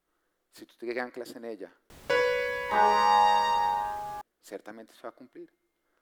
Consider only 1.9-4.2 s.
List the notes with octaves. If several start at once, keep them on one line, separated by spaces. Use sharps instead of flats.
B4 C#5
G#3 G4 A#5